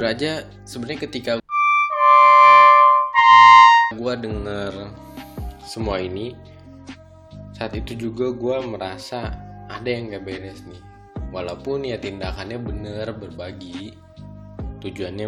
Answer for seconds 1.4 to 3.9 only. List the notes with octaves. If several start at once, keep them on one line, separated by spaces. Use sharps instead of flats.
D6
D5 C6 D6
A#5 C6